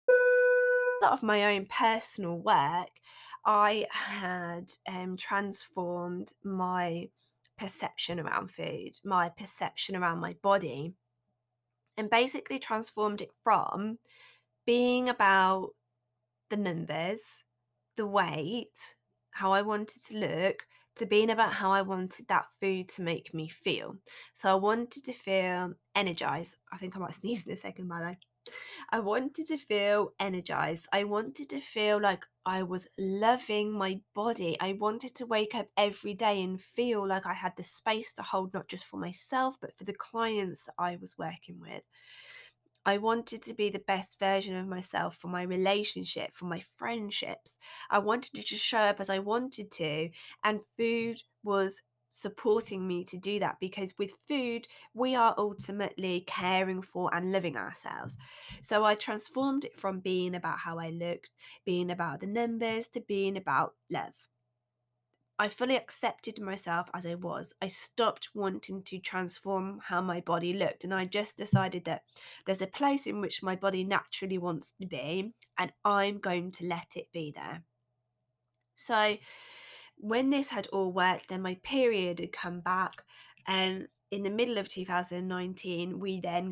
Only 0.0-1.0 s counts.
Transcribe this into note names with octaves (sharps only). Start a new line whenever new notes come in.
B4